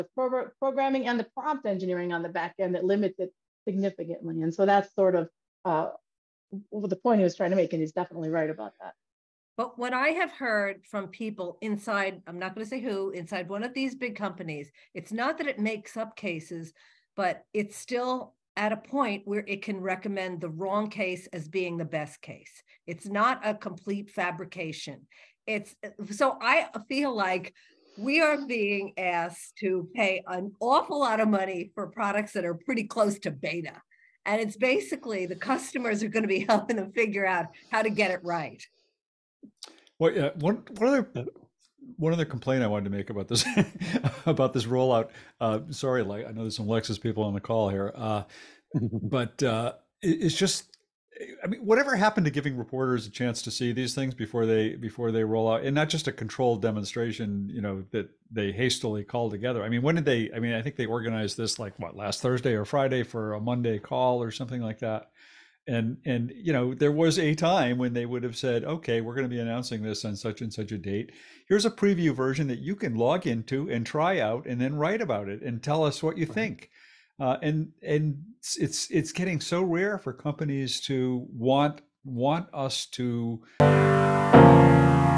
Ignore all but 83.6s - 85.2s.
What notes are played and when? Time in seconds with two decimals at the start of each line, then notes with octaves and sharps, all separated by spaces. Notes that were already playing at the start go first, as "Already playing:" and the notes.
Already playing: G2 D3 G3 B3 D4
84.33 E2 C#3 F3 A#3 C#4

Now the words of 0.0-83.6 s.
the pro- programming and the prompt engineering on the back end that limits it significantly. And so that's sort of uh, the point he was trying to make, and he's definitely right about that. But what I have heard from people inside, I'm not going to say who, inside one of these big companies, it's not that it makes up cases, but it's still at a point where it can recommend the wrong case as being the best case. It's not a complete fabrication. It's so I feel like we are being asked to pay an awful lot of money for products that are pretty close to beta. And it's basically the customers are going to be helping them figure out how to get it right. Well, yeah, one one other one other complaint I wanted to make about this about this rollout. Uh, sorry, like I know there's some Lexis people on the call here, uh, but uh, it, it's just I mean, whatever happened to giving reporters a chance to see these things before they before they roll out, and not just a controlled demonstration, you know, that they hastily call together. I mean, when did they? I mean, I think they organized this like what last Thursday or Friday for a Monday call or something like that. And and you know, there was a time when they would have said, okay, we're going to be announcing this on such and such a date. Here's a preview version that you can log into and try out, and then write about it and tell us what you right. think. Uh, and and it's it's getting so rare for companies to want want us to